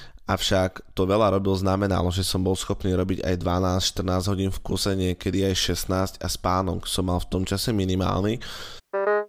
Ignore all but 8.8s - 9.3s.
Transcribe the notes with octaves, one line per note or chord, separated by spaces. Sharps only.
G3
G#3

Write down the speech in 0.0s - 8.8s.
Avšak to veľa robil znamenalo, že som bol schopný robiť aj 12-14 hodín v kuse, niekedy aj 16 a spánok som mal v tom čase minimálny.